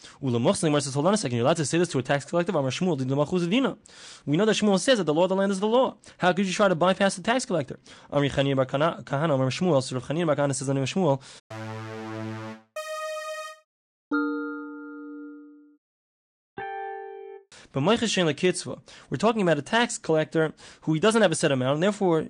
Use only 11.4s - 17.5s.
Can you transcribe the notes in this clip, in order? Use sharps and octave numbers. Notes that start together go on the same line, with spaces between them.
A2
D#5
D4 A#4 D#6 F6
G4 A4 G5